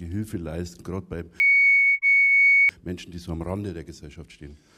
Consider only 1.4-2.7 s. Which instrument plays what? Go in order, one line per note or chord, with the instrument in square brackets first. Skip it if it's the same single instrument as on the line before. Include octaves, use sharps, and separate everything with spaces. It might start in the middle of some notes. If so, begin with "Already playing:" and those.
Already playing: [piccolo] C#7
C#7